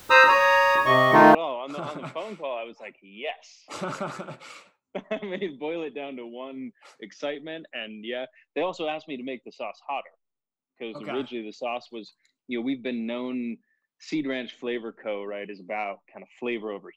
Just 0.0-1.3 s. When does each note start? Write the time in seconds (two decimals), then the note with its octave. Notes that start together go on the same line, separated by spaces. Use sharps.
0.10 C5 A#5 D#6 E6
0.28 C#5 A#5 D#6
0.86 C3 D#5 C#6
1.12 D#3 A3 D#4 F4